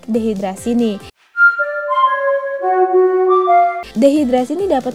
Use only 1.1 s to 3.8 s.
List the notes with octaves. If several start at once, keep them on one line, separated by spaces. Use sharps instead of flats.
F6
D5
C6
C#5
F#4
F#4
D6
F5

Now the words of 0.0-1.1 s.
dehidrasi nih.